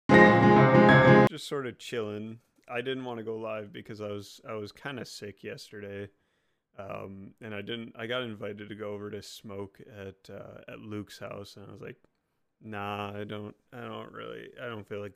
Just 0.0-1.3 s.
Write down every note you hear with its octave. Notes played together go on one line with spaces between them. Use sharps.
F3 G#3 A#6
A#2
F3 G#3
C3
F3 G#3
C3 G#6
F3 G#3